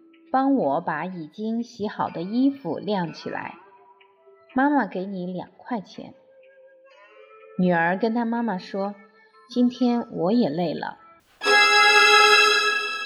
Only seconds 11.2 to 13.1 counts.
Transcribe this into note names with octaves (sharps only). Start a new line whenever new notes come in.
G#4 E6 F6 G#6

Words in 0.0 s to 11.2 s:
帮我把已经洗好的衣服晾起来。妈妈给你两块钱。女儿跟她妈妈说：“今天我也累了，